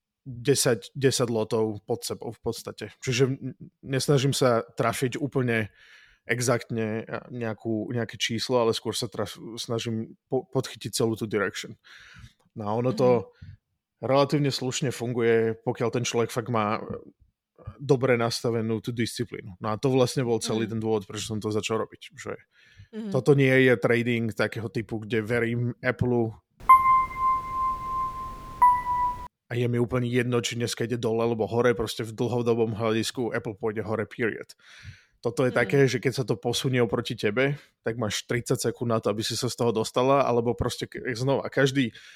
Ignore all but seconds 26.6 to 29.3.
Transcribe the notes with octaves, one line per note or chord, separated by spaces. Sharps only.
C6
B5